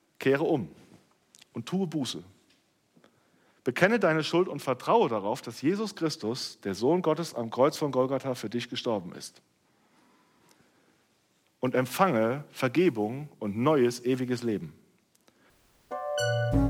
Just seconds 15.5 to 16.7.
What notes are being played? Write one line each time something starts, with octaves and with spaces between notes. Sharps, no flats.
C5 D5 F#5
A#2 B4 F#6
G#1 C#4